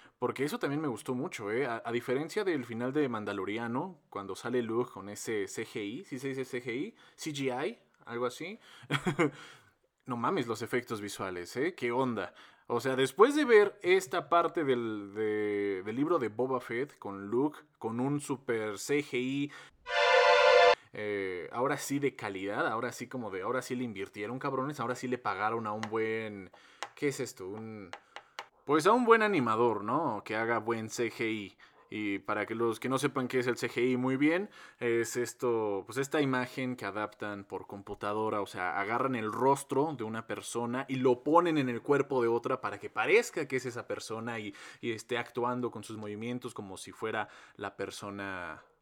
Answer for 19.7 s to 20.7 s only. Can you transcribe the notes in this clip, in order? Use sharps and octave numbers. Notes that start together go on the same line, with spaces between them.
B4 C5 D5 F5 A5